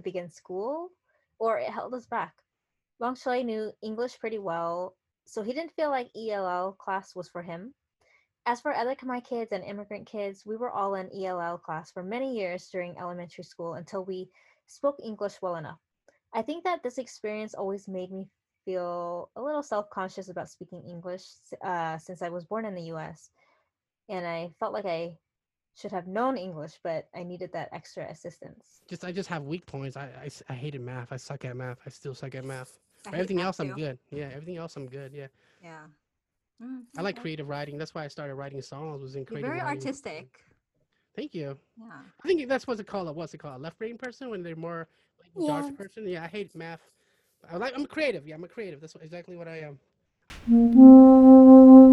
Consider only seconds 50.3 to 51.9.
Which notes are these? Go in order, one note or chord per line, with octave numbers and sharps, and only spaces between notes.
A#3
C4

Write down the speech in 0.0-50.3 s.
begin school or it held us back. Wang Shui knew English pretty well, so he didn't feel like ELL class was for him. As for other Khmer kids and immigrant kids, we were all in ELL class for many years during elementary school until we spoke English well enough. I think that this experience always made me feel a little self conscious about speaking English uh, since I was born in the US. And I felt like I should have known English, but I needed that extra assistance. Just I just have weak points. I, I, I hated math. I suck at math. I still suck at math. I everything else I'm good. Yeah, everything else I'm good. Yeah. Yeah. Mm, I like creative writing. That's why I started writing songs. Was in You're creative very writing. artistic. Thank you. Yeah. I think that's what's it called. What's it called? A left brain person when they're more like Yeah. arts person. Yeah, I hate math. I like. I'm creative. Yeah, I'm a creative. That's what, exactly what I am.